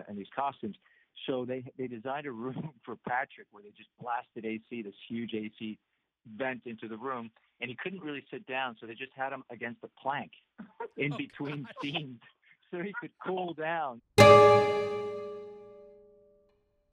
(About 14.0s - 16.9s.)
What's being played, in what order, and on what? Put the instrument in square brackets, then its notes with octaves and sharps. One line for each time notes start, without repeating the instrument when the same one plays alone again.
[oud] G#4 D5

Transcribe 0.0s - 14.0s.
and these costumes. So they they designed a room for Patrick where they just blasted AC, this huge AC vent into the room, and he couldn't really sit down, so they just had him against a plank in Oh, between gosh. scenes, so he could cool down.